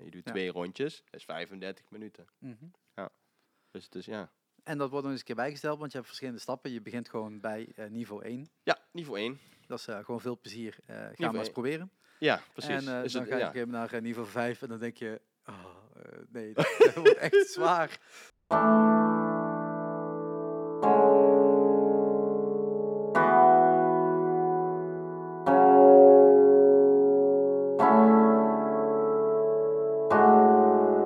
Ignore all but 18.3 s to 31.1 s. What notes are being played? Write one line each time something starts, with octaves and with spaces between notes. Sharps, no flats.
E3 A3 D4
D3 G#3 C#4
E3 B3 F#4
C#3 F#3 C#4
D3 A3 C#4 E4
A2 G#3 D4 F#4